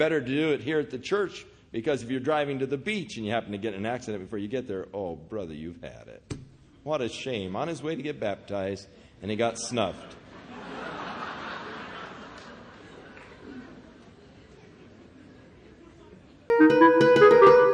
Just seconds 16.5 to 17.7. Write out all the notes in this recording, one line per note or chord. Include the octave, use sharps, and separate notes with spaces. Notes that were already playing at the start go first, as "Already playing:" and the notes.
Already playing: A#4
D#4
B4
E4
B4
B4
G#4
A#4
G4
B4